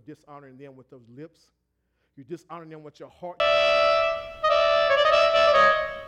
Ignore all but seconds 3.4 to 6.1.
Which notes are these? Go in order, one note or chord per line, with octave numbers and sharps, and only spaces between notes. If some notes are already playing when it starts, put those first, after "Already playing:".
Already playing: D5 E5
D#5
D5 E5
C#5
D5
D#5
D5 E5
D5 E5
D5
C#5 D#5